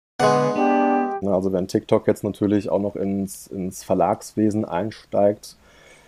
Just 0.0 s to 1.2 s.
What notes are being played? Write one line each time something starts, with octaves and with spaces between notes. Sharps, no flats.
D3 G#3 B3 G#4 D5 F#5
B3 D4 G4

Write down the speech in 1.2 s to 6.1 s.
Ne? Also wenn TikTok jetzt natürlich auch noch ins, ins Verlagswesen einsteigt,